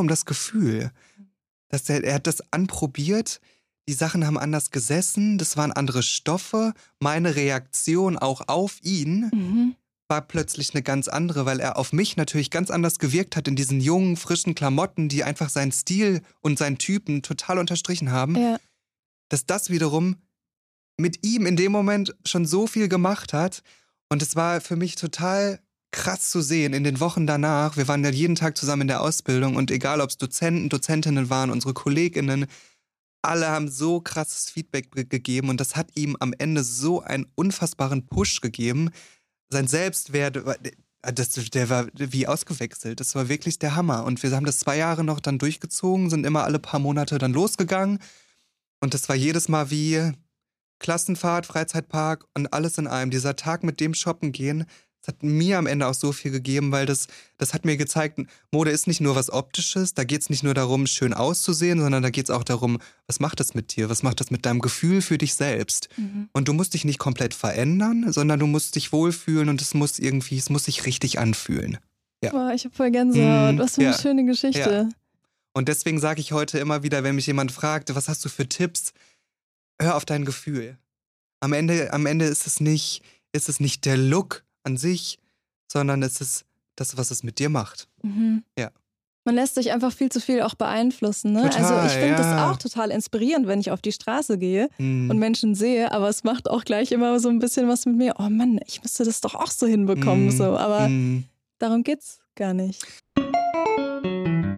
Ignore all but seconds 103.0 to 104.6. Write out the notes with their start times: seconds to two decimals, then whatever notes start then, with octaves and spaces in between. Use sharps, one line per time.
103.17 C#4
103.34 F5
103.54 E4
103.66 A4
103.78 C#4
104.04 F#3
104.26 E3
104.43 G2